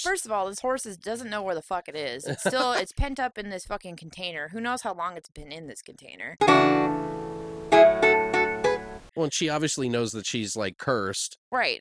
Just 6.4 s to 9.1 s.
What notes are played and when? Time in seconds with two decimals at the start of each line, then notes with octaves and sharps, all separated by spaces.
6.41 G#4
6.47 C#3 E3 A3 D4 F#4
7.72 A2 F#3 A3 E4 G#4
8.02 F#4 A4
8.33 F#4 A4
8.64 G#4 B4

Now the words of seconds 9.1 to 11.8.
Well, and she obviously knows that she's like cursed Right.